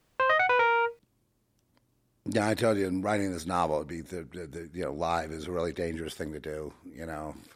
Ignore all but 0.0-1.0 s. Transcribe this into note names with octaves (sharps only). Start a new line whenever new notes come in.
C5
D#5
F#5
B4
A#4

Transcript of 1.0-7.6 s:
yeah, I told you in writing this novel, it'd be the, the, the, you know live is a really dangerous thing to do, you know,